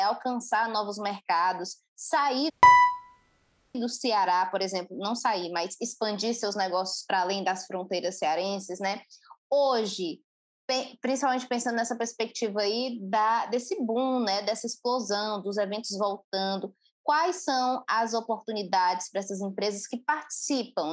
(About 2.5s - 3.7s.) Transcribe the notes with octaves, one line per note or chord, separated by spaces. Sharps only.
B5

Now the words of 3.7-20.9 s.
do Ceará, por exemplo, não sair, mas expandir seus negócios para além das fronteiras cearenses, né? Hoje, principalmente pensando nessa perspectiva aí da, desse boom, né, dessa explosão dos eventos voltando, quais são as oportunidades para essas empresas que participam,